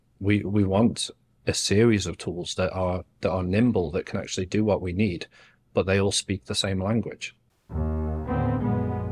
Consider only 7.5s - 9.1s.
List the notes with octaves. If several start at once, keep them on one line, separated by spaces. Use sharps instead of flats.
D#2
D#2 A2 D3 B3 C4
A#1 F#2 G#3 B3